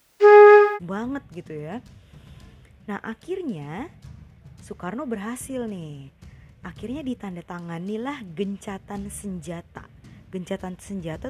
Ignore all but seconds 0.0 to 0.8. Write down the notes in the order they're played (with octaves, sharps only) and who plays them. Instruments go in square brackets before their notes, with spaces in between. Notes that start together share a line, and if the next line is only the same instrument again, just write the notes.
[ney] G#4